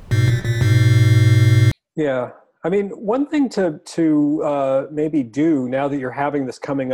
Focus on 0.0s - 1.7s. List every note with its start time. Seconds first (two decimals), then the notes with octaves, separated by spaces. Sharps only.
0.11 G#2 B2
0.28 A#2
0.44 A#2
0.61 G#2 B2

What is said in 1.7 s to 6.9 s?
Yeah, I mean, one thing to to uh, maybe do now that you're having this coming